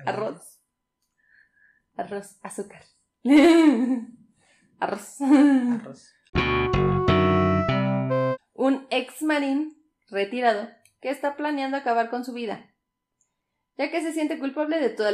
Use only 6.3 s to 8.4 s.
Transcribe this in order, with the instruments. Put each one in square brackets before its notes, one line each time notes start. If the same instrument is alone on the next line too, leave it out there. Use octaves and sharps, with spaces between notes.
[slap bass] D2 B2 [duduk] F#4
[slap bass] F#1
[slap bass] F#2 D3 D#3 [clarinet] E5
[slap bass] C3 [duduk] G3
[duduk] C5